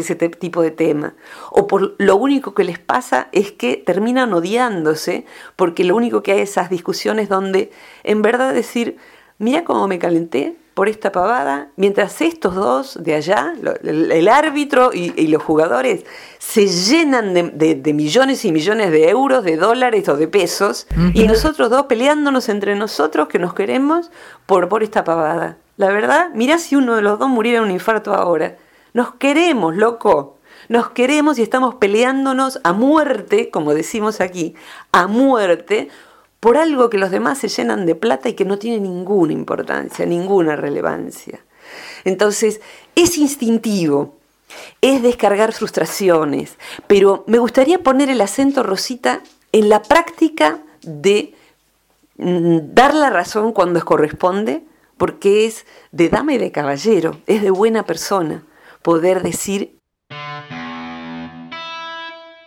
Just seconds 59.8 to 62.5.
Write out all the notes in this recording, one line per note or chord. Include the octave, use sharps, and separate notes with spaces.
D3
E2
E4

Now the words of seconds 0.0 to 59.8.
ese tipo de tema. O por lo único que les pasa es que terminan odiándose porque lo único que hay es esas discusiones donde en verdad decir, mira cómo me calenté, por esta pavada, mientras estos dos de allá, el, árbitro y, los jugadores, se llenan de, millones y millones de euros, de dólares o de pesos, y nosotros dos peleándonos entre nosotros que nos queremos por, por esta pavada. La verdad, mirá si uno de los dos muriera de un infarto ahora. Nos queremos, loco. Nos queremos y estamos peleándonos a muerte, como decimos aquí, a muerte, por algo que los demás se llenan de plata y que no tiene ninguna importancia, ninguna relevancia. Entonces, es instintivo, es descargar frustraciones, pero me gustaría poner el acento, Rosita, en la práctica de mm, dar la razón cuando es corresponde, porque es de dama y de caballero, es de buena persona poder decir